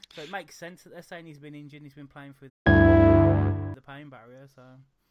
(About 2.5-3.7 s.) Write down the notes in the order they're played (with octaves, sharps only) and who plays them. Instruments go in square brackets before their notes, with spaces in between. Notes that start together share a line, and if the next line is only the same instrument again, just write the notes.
[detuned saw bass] D2 [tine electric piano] G2 G#6 [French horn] E4